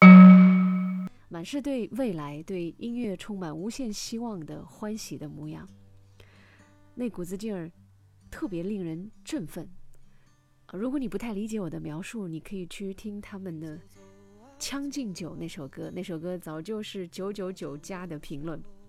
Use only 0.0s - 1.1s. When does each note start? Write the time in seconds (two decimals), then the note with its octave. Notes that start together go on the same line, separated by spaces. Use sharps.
0.02 F#3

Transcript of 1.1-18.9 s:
满是对未来、对音乐充满无限希望的欢喜的模样，那股子劲儿，特别令人振奋。如果你不太理解我的描述，你可以去听他们的《将进酒》那首歌，那首歌早就是九九九加的评论，